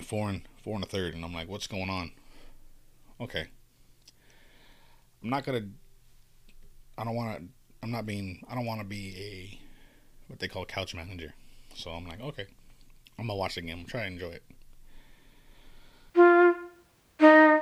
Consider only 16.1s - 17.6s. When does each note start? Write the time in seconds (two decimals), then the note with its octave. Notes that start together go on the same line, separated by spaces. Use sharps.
16.16 F4
17.21 D#4